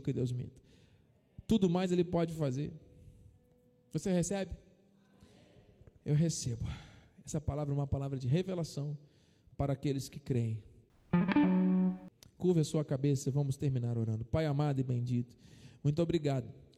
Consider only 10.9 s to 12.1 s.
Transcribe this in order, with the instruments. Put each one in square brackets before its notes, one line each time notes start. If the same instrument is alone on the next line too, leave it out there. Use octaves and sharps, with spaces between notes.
[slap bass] F3
G#3
G3
D4
F#3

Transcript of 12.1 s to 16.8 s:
Curva a sua cabeça, vamos terminar orando. Pai amado e bendito, muito obrigado